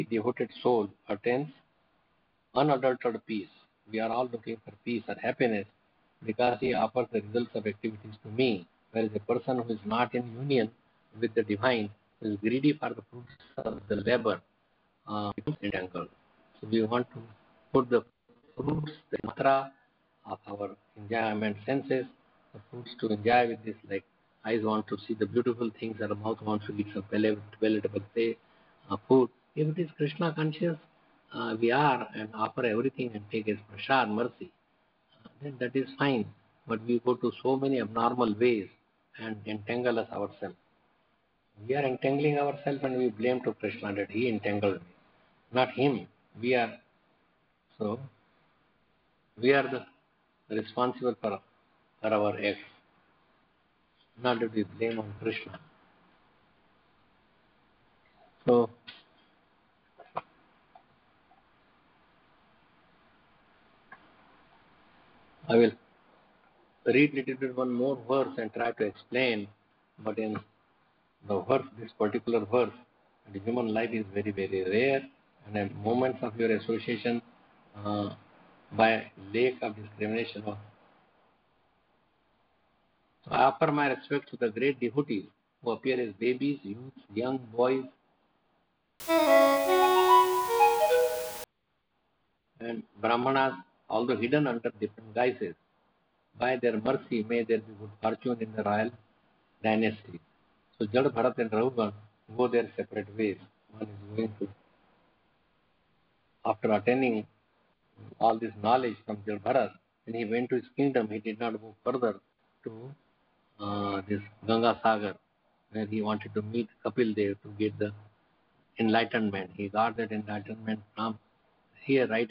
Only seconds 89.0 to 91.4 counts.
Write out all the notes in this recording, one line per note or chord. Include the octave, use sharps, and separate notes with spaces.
E4
D#4
C#4 E5
F#4 F#5
G#5
A#5
B5
A#4
G#5
D#5
B4